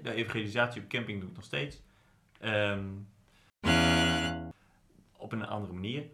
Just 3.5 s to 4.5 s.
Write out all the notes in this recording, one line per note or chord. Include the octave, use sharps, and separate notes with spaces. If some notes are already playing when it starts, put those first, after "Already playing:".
E2 C#4 F5 F#6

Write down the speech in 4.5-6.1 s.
op een andere manier.